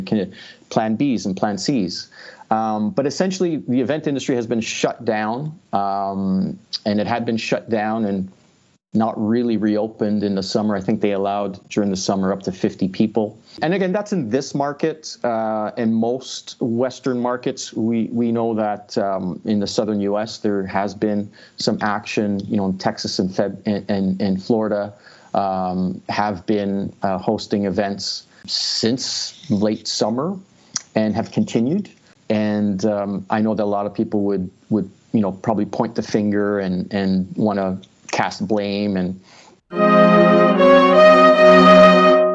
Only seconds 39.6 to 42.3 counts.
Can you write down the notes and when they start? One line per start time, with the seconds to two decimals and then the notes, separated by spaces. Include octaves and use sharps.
39.77 F3 G#3 C4 D#5
40.57 F#3 C4 C#5
40.96 D#5
41.36 F#3 C4 D#5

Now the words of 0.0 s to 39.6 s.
can plan Bs and plan Cs. Um, but essentially, the event industry has been shut down, um, and it had been shut down and not really reopened in the summer. I think they allowed during the summer up to 50 people. And again, that's in this market. Uh, in most Western markets, we, we know that um, in the southern U.S. there has been some action. You know, in Texas and Feb- and, and, and Florida um, have been uh, hosting events since late summer and have continued. And um, I know that a lot of people would would you know probably point the finger and and want to cast blame and